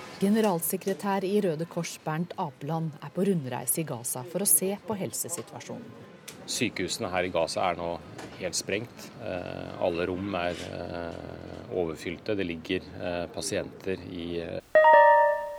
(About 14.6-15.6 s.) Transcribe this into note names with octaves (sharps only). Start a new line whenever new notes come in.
D#5
A#5
D5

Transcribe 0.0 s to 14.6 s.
Generalsekretær i Røde Kors Bernt Apeland er på rundreise i Gaza for å se på helsesituasjonen. Sykehusene her i Gaza er nå helt sprengt. Alle rom er overfylte. Det ligger pasienter i